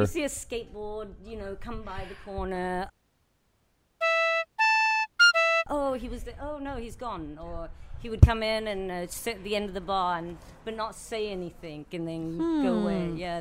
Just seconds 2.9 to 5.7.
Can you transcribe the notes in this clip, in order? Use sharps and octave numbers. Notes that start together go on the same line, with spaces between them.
E5
A5
F6
E5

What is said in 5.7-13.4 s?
Oh, he was there. Oh no, he's gone. Or he would come in and uh, sit at the end of the bar, and, but not say anything, and then go away. Yeah,